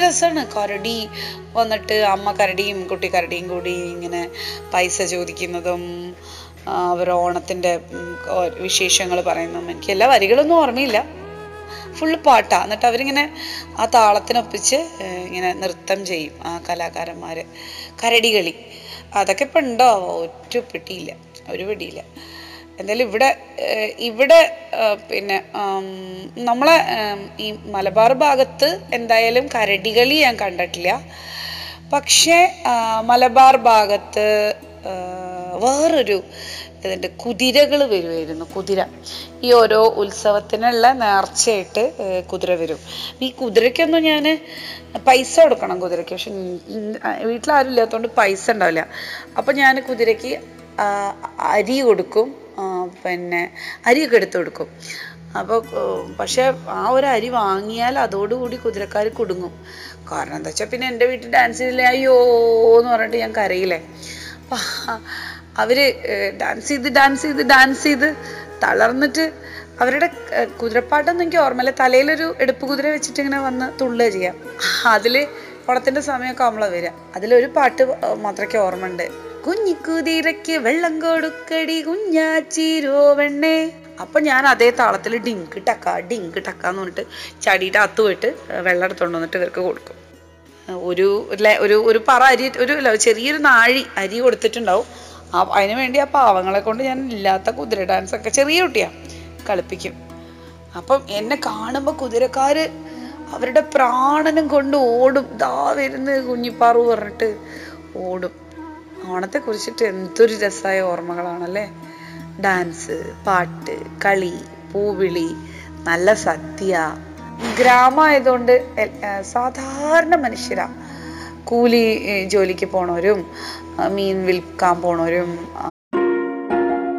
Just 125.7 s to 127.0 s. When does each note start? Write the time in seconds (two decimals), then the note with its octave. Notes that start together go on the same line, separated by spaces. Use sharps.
125.93 C#4 F4 A#4
126.50 C#4 F4 A#4 G#5
126.69 F5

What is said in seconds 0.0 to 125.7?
രസമാണ് കരടി. വന്നിട്ട് അമ്മ കരടിയും കുട്ടി കരടിയും കൂടി ഇങ്ങനെ പൈസ ചോദിക്കുന്നതും അവർ ഓണത്തിന്റെ വിശേഷങ്ങൾ പറയുന്നതും. എനിക്ക് എല്ലാ വരികളൊന്നും ഓർമ്മയില്ല. ഫുള്ള് പാട്ടാ. എന്നിട്ട് അവരിങ്ങനെ ആ താളത്തിനൊപ്പിച്ച് ഇങ്ങനെ നൃത്തം ചെയ്യും ആ കലാകാരന്മാർ കരടികളി. അതൊക്കെ ഇപ്പം ഉണ്ടോ? ഒറ്റ പിടിയില്ല ഒരു പിടിയില്ല. എന്തായാലും ഇവിടെ ഇവിടെ പിന്നെ നമ്മളെ ഈ മലബാർ ഭാഗത്ത് എന്തായാലും കരടികളി ഞാൻ കണ്ടിട്ടില്ല. പക്ഷേ മലബാർ ഭാഗത്ത് വേറൊരു ഇതുണ്ട് കുതിരകൾ വരുമായിരുന്നു കുതിര. ഈ ഓരോ ഉത്സവത്തിനുള്ള നേർച്ചയായിട്ട് കുതിര വരും. ഈ കുതിരയ്ക്കൊന്നും ഞാൻ പൈസ കൊടുക്കണം കുതിരയ്ക്ക്. പക്ഷെ വീട്ടിലാരും ഇല്ലാത്തതുകൊണ്ട് പൈസ ഉണ്ടാവില്ല. അപ്പം ഞാൻ കുതിരയ്ക്ക് അരി കൊടുക്കും പിന്നെ അരിയൊക്കെ എടുത്തു കൊടുക്കും. അപ്പോൾ പക്ഷേ ആ ഒരു അരി വാങ്ങിയാൽ അതോടുകൂടി കുതിരക്കാർ കുടുങ്ങും. കാരണം എന്താ വെച്ചാൽ പിന്നെ എന്റെ വീട്ടിൽ ഡാൻസ് ചെയ്തില്ലേ അയ്യോ എന്ന് പറഞ്ഞിട്ട് ഞാൻ കരയില്ലേ. അവർ ഡാൻസ് ചെയ്ത് ഡാൻസ് ചെയ്ത് ഡാൻസ് ചെയ്ത് തളർന്നിട്ട് അവരുടെ കുതിരപ്പാട്ടൊന്നും എനിക്ക് ഓർമ്മയില്ല. തലയിലൊരു എടുപ്പ് കുതിര വെച്ചിട്ട് ഇങ്ങനെ വന്ന് തുള്ളുക ചെയ്യാം. അതിൽ ഓണത്തിന്റെ സമയമൊക്കെ ആവുമ്പളാ വരിക. അതിലൊരു പാട്ട് മാത്രമൊക്കെ ഓർമ്മയുണ്ട്. കുഞ്ഞിക്കുതിരയ്ക്ക് വെള്ളം കൊടുക്കടി കുഞ്ഞാച്ചിരോവണ്ണേ അപ്പൊ ഞാൻ അതേ താളത്തിൽ ഡിങ്ക് ടക്ക ഡിങ്ക് ടക്ക എന്ന് പറഞ്ഞിട്ട് ചടിയുടെ അത്ത് പോയിട്ട് വെള്ളം എടുത്തോണ്ട് വന്നിട്ട് ഇവർക്ക് കൊടുക്കും. ഒരു ഒരു ഒരു പറ അരി ഒരു ചെറിയൊരു നാഴി അരി കൊടുത്തിട്ടുണ്ടാവും. അതിനു വേണ്ടി ആ പാവങ്ങളെ കൊണ്ട് ഞാൻ ഇല്ലാത്ത കുതിര ഡാൻസ് ഒക്കെ ചെറിയ കുട്ടിയാ കളിപ്പിക്കും. അപ്പം എന്നെ കാണുമ്പോൾ കുതിരക്കാര് അവരുടെ പ്രാണനം കൊണ്ട് ഓടും. ദാ വരുന്ന കുഞ്ഞിപ്പാറു പറഞ്ഞിട്ട് ഓടും. ഓണത്തെ കുറിച്ചിട്ട് എന്തൊരു രസമായ ഓർമ്മകളാണല്ലേ? ഡാൻസ് പാട്ട് കളി പൂവിളി നല്ല സദ്യ. ഗ്രാമമായതുകൊണ്ട് സാധാരണ മനുഷ്യരാ. കൂലി ജോലിക്ക് പോണവരും മീൻ വിൽക്കാൻ പോണവരും